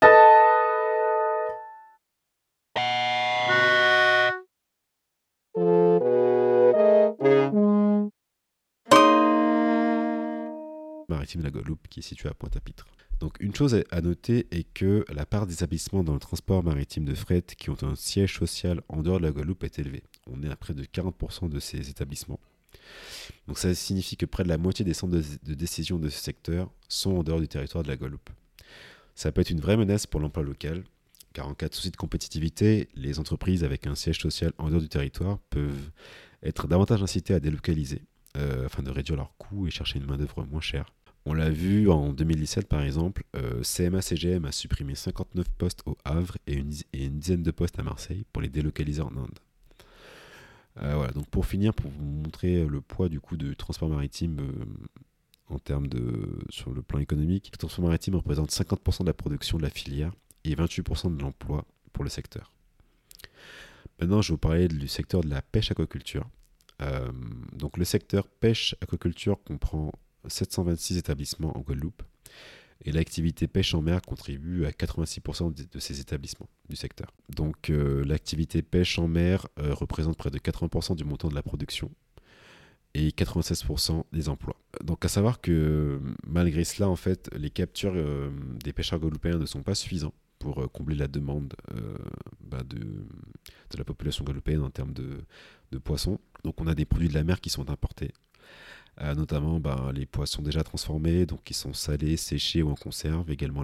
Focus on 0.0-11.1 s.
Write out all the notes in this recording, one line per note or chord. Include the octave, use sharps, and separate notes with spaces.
A4 B4 D#5 A5
D#5 F#5
F#4
F3 A4
B2 F#4 G#4 B4
A3 G#4 A#4 D#5
C#3 D#4 G#4
G#3
A#3 D#4 G#4 C#5 C6 D#6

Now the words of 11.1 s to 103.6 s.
maritime de la Guadeloupe qui est situé à Pointe-à-Pitre. Donc une chose à noter est que la part des établissements dans le transport maritime de fret qui ont un siège social en dehors de la Guadeloupe est élevée. On est à près de 40% de ces établissements. Donc ça signifie que près de la moitié des centres de, décision de ce secteur sont en dehors du territoire de la Guadeloupe. Ça peut être une vraie menace pour l'emploi local, car en cas de souci de compétitivité, les entreprises avec un siège social en dehors du territoire peuvent être davantage incitées à délocaliser, euh, afin de réduire leurs coûts et chercher une main-d'œuvre moins chère. On l'a vu en 2017 par exemple, euh, CMA-CGM a supprimé 59 postes au Havre et une, dizaine de postes à Marseille pour les délocaliser en Inde. Euh, voilà, donc pour finir, pour vous montrer le poids du coût du transport maritime euh, en termes de sur le plan économique, le transport maritime représente 50% de la production de la filière et 28% de l'emploi pour le secteur. Maintenant, je vais vous parler du secteur de la pêche aquaculture. Donc le secteur pêche aquaculture comprend 726 établissements en Guadeloupe et l'activité pêche en mer contribue à 86% de, ces établissements du secteur. Donc euh, l'activité pêche en mer euh, représente près de 80% du montant de la production et 96% des emplois. Donc à savoir que malgré cela, en fait, les captures euh, des pêcheurs guadeloupéens ne sont pas suffisants pour combler la demande bah, de, la population guadeloupéenne en termes de, de poissons. Donc on a des produits de la mer qui sont importés notamment ben, les poissons déjà transformés, donc qui sont salés, séchés ou en conserve, également